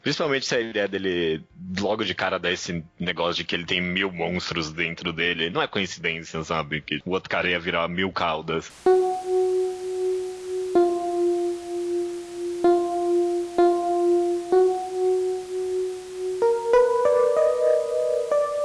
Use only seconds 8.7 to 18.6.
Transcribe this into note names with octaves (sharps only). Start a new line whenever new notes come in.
F#4
F4
F4
F4
F#4
A#4
B4
D5
D#5
D5